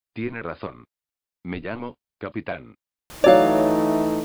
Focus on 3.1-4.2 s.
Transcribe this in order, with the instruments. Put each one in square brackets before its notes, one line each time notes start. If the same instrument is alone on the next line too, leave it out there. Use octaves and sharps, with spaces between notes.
[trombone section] E3 A3 D#4 [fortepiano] F#3 D5 [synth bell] C#5 F5